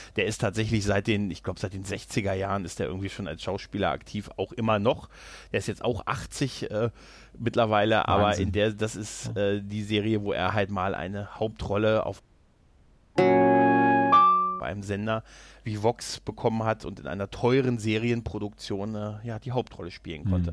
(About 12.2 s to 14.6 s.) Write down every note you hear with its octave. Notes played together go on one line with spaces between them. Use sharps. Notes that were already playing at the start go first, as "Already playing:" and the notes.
A#2 F#3 C#4 G#5
D6 E7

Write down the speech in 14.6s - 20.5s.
einem Sender wie Vox bekommen hat und in einer teuren Serienproduktion äh, ja die Hauptrolle spielen konnte.